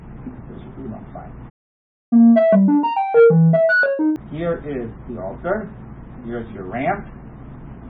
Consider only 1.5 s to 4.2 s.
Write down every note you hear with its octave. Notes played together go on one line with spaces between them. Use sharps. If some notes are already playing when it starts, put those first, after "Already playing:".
A#3
E5
G3
D4
A#5
G5
A#4
E3
E5
F#6
C#5
D#4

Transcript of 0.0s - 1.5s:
here's your no, fine.